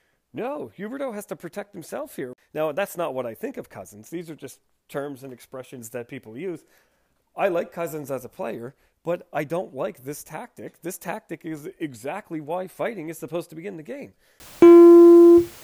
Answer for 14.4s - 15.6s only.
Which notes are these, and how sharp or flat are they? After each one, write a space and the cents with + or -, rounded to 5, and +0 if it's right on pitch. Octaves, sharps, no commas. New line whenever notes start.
F4 -35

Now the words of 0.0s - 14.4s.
No, Huberdeau has to protect himself here. Now, that's not what I think of Cousins. These are just terms and expressions that people use. I like Cousins as a player, but I don't like this tactic. This tactic is exactly why fighting is supposed to be in the game.